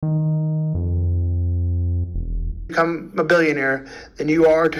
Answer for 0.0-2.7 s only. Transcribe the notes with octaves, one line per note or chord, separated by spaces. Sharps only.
D#3
F2
E1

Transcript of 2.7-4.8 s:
become a billionaire than you are to